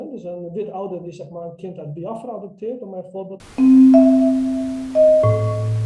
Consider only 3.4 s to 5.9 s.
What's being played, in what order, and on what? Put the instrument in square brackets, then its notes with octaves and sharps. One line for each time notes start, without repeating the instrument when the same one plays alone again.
[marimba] C4
E5
D#5
A2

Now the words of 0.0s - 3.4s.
Hè. Dus een wit ouder die zeg maar, een kind uit Biafra adopteert, om een voorbeeld